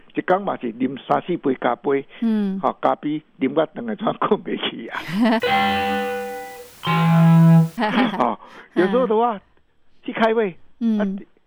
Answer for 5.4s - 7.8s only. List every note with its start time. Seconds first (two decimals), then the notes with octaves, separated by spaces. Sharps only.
5.43 B4 G5
6.85 E3 C6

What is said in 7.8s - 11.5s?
哦，有时候的话去开会，啊嗯，